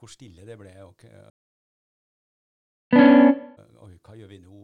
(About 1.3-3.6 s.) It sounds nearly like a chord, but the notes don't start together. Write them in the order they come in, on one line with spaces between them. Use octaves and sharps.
B3 D4 C#4